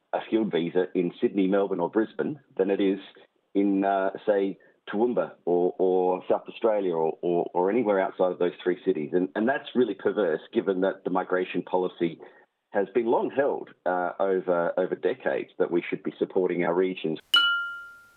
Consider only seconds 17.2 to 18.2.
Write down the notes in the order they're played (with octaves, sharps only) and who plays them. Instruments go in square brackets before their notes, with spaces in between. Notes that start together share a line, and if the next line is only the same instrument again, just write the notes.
[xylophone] F6 F#7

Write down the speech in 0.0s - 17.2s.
a skilled visa in Sydney, Melbourne, or Brisbane than it is in, uh, say, Toowoomba or, or South Australia or, or, or, anywhere outside of those three cities. And, and that's really perverse given that the migration policy has been long held uh, over, over decades that we should be supporting our regions